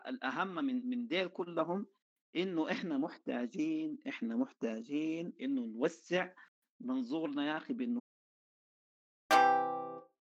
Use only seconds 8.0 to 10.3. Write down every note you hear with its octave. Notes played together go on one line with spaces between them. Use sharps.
C3 E3 C4 G4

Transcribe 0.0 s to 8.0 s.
الأهم من من ديل كلهم إنه إحنا محتاجين إحنا محتاجين إنه نوسع منظورنا يا أخي بأنه